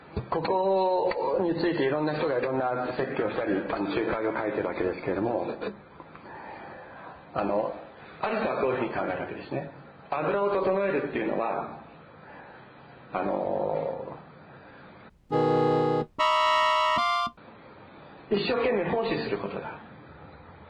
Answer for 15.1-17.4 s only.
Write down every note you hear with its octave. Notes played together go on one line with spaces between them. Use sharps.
B2 D#3 G#4
D#5 A#5 B5 C#6 E6
F5 C6 D6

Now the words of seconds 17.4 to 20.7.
一生懸命奉仕することだ。